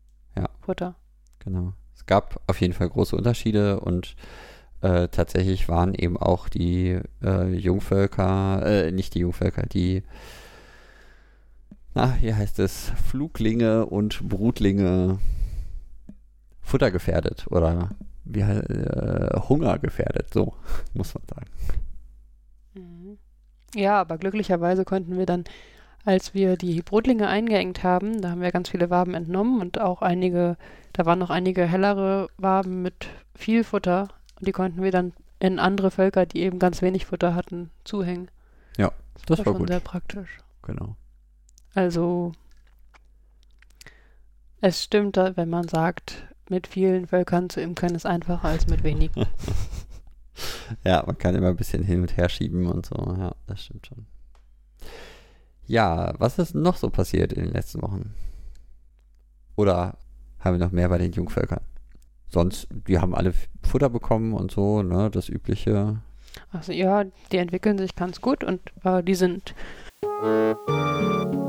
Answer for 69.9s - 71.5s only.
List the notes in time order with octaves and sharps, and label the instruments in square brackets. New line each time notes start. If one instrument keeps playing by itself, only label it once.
[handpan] G#4
[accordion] A2 A3
[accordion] E2 D6 [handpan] D3 G#4 A#4
[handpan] F#3 A3
C#4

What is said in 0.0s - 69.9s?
Ja. Futter. Genau. Es gab auf jeden Fall große Unterschiede und äh, tatsächlich waren eben auch die äh, Jungvölker, äh, nicht die Jungvölker, die, na, wie heißt es, Fluglinge und Brutlinge futtergefährdet oder wie äh, hungergefährdet, so muss man sagen. Mhm. Ja, aber glücklicherweise konnten wir dann, als wir die Brutlinge eingeengt haben, da haben wir ganz viele Waben entnommen und auch einige, da waren noch einige hellere Waben mit viel Futter und die konnten wir dann in andere Völker, die eben ganz wenig Futter hatten, zuhängen. Ja, das war schon gut. sehr praktisch. Genau. Also es stimmt, wenn man sagt, mit vielen Völkern zu imkern ist einfacher als mit wenigen. ja, man kann immer ein bisschen hin und her schieben und so. Ja, das stimmt schon. Ja, was ist noch so passiert in den letzten Wochen? Oder haben wir noch mehr bei den Jungvölkern? Sonst, die haben alle Futter bekommen und so, ne, das übliche. Also ja, die entwickeln sich ganz gut und äh, die sind,